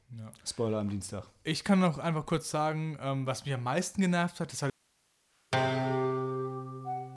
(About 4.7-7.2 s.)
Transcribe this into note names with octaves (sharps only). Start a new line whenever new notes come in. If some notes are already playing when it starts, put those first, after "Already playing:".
C3 G#4
G4
F#5